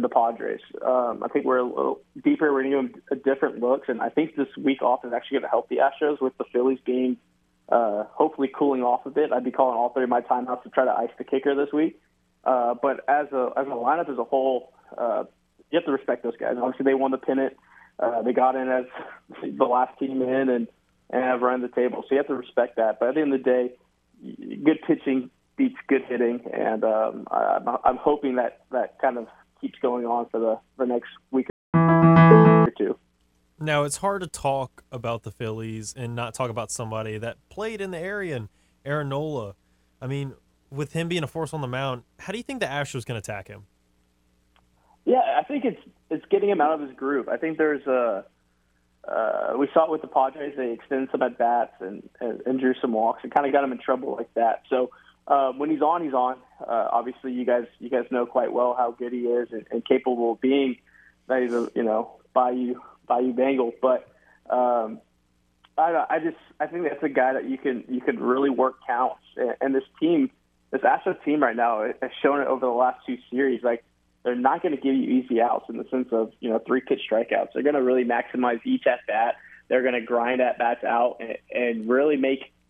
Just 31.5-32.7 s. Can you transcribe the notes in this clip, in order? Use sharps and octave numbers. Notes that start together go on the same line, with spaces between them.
E3
E4
E3
E3
A3
E3